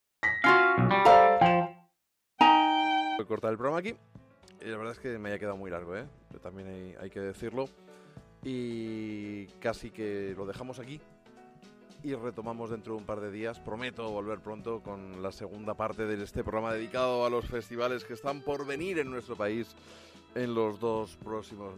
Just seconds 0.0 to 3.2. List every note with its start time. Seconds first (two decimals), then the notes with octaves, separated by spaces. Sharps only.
0.23 A#6 B6
0.44 C#4 F4 F#4 F5
0.78 B1
0.91 G3
1.05 A4 C5 D5 F5 A#5
1.41 F3 G5 E7
2.41 D#4 G5 G#5 A#5